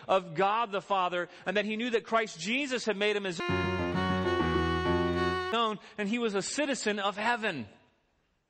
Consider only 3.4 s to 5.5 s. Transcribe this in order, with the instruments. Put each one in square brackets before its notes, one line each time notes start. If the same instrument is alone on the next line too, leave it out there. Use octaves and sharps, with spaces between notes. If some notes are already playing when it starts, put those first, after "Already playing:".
Already playing: [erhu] F4
[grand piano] F#2 F#3
F#2 F#3
F2 F3
[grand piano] F#2 F#3 [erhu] F#4
[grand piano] F#2 F#3
[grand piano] F2 F3 [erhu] F#4
[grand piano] E2 E3
E2 E3
F2 F3
[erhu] F#4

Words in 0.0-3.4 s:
of God the Father and that he knew that Christ Jesus had made him his